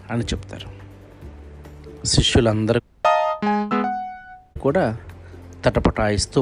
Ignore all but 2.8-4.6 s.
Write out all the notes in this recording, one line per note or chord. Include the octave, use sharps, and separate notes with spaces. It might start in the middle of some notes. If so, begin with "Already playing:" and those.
D#5 F5 A5 A#5 D#6
G#3 G#5
G#3 B3 E6
F#5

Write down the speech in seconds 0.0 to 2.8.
అని చెప్తారు. శిష్యులందరూ